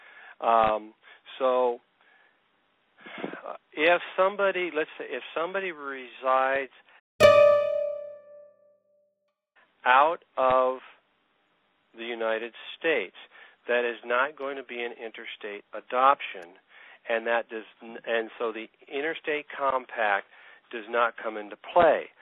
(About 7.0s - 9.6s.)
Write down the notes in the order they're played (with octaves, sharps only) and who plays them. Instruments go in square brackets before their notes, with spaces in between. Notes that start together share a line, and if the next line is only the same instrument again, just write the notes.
[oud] D5 D#5